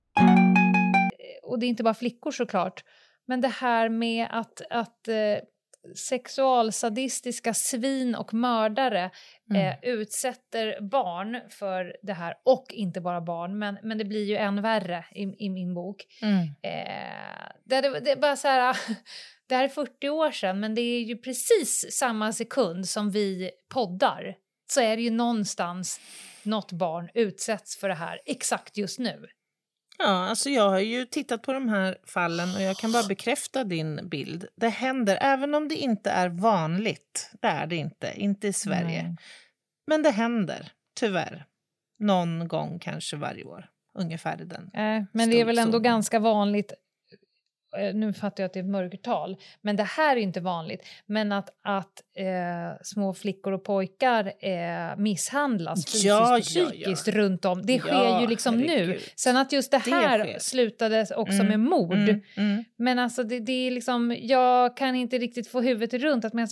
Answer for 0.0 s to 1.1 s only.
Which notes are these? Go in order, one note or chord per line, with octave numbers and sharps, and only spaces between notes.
A2 F#3 A#3 G#5
F#5
G5
G#5
G#5
G5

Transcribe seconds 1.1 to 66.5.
och det är inte bara flickor såklart, men det här med att, att eh, sexualsadistiska svin och mördare mm. eh, utsätter barn för det här, och inte bara barn, men, men det blir ju än värre i, i min bok. Mm. Eh, det, det, bara så här, det här är 40 år sedan, men det är ju precis samma sekund som vi poddar så är det ju någonstans något barn utsätts för det här exakt just nu. Ja, alltså jag har ju tittat på de här fallen och jag kan bara bekräfta din bild. Det händer, även om det inte är vanligt. Det är det inte, inte i Sverige. Nej. Men det händer, tyvärr. Någon gång kanske varje år. Ungefär i den. Äh, men det är väl ändå ganska vanligt nu fattar jag att det är ett mörkertal, men det här är inte vanligt. Men att, att eh, små flickor och pojkar eh, misshandlas fysiskt ja, och psykiskt ja, ja. runt om, det sker ju liksom herregud. nu. Sen att just det här det slutade också mm, med mord. Mm, mm. Men alltså det, det, är liksom, jag kan inte riktigt få huvudet runt att medan